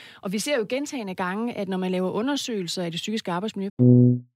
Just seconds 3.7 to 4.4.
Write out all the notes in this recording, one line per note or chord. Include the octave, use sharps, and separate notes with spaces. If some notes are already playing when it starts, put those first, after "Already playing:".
B2